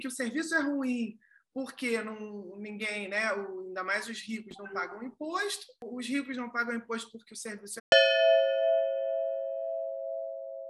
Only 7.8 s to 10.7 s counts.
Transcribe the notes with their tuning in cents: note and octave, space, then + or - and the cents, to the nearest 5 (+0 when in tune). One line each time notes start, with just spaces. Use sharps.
C#5 -35 E5 +0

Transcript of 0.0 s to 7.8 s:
que o serviço é ruim porque não, ninguém, né, o, ainda mais os ricos não pagam imposto, os ricos não pagam imposto porque o serviço